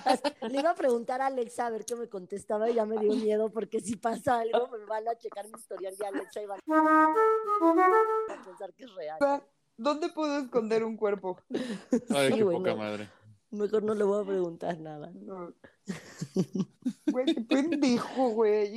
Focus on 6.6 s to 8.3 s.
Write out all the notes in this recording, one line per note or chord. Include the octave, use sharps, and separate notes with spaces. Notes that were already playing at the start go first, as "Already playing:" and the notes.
D#4
D#4
A4
G#4
E4
F#4
A4
A4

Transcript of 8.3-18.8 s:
a pensar que es real. ¿Dónde puedo esconder un cuerpo? Ay, Sí, qué poca madre. Mejor no le voy a preguntar nada. No. Güey, qué pendejo, güey.